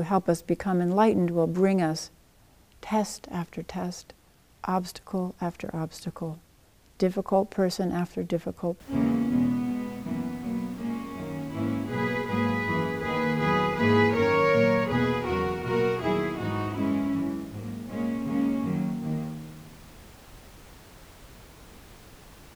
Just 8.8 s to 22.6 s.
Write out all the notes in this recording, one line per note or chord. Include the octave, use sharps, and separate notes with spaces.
E2 C#3 E3 G#3 A#3 C#4
E2 B2 G#3 B3
B2 G#3
F#2 E3 A#3 B3
B2 F#3 A#3
A#2 G#3 A#3 C#4
F#2 D#3 A#3
G#2 E3 A#3 C#4 E4
B2 F#3 A#3 G#4 B4
G#2 F#3 A#3 G#4 B4
F#2 E3 A#3
D#2 D#3 A#3 G#4 B4
E2 B2 F#3 G#4 B4
G#2 E3 A#3 G#4 B4
F#2 D#3 A#3 A#4 C#5
A#2 F#3 A#3
E2 B2 A#3 G#4 B4
E2 C#3 F#3 F#4 A#4
B2 F#3 A#3 F#4 A#4
E2 D#3 F#3 E4 G#4
G#2 E3 G#3 D#4 F#4
F#2 E3 G#3 C#4 E4
F#2 E3 G#3
G#2 F#3 A#3
A#2 G#3 A#3 C#4
D#2 C#3 G#3 A#3 C#4
F#2 D#3 F#3 A#3
D#2 D#3 A#3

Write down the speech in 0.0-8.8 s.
help us become enlightened will bring us test after test, obstacle after obstacle, difficult person after difficult